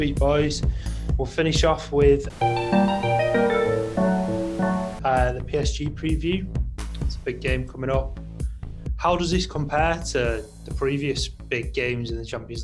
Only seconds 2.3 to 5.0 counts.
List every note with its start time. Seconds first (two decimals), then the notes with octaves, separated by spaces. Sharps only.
2.41 A#2 G5
2.57 A5
2.72 G3 A#3 A5
2.88 A#5
3.03 A#2 G5
3.19 D#5
3.34 G3 A#3 A#4
3.50 A4
3.66 A2
3.97 F#3 A3
4.28 A2
4.59 F#3 A3